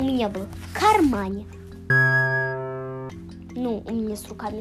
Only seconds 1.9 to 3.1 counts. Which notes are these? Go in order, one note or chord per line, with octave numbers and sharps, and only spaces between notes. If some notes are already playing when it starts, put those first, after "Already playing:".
Already playing: C3 G#6